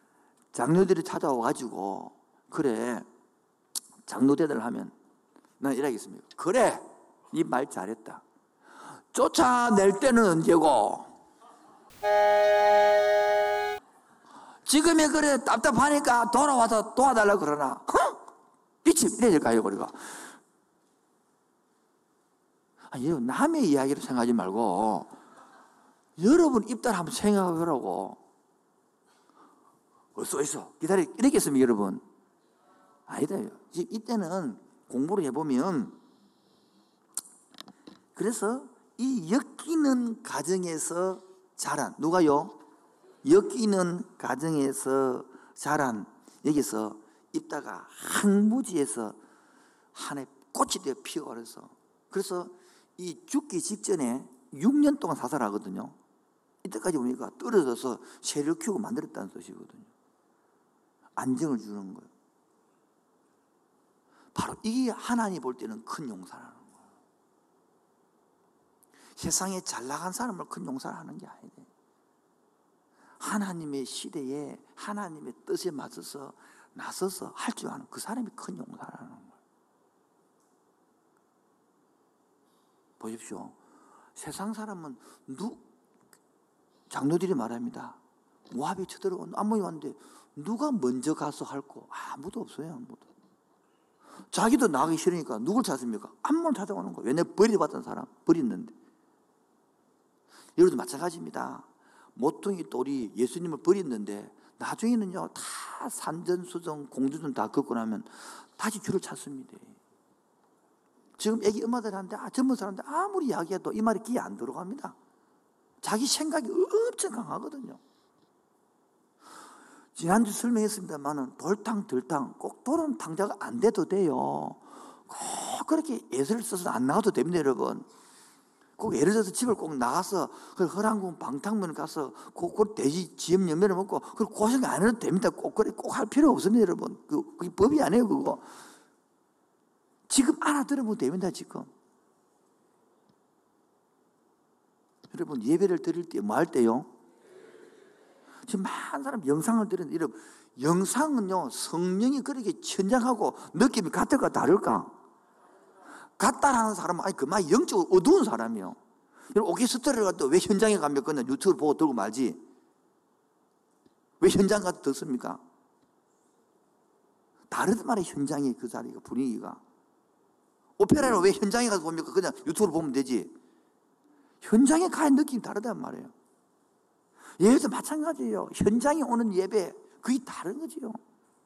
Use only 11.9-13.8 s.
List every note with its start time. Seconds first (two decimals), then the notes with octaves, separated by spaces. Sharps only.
12.03 G#4 D#5 F#5 G#5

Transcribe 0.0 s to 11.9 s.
장로들이 찾아와가지고 그래 장로대들 하면 난 이러겠습니다. 그래 이말 잘했다. 쫓아낼 때는 언제고